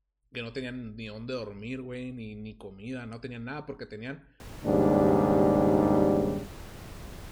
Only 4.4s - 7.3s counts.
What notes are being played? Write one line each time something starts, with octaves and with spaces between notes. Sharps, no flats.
D#2 G#2 C#3 G3 D4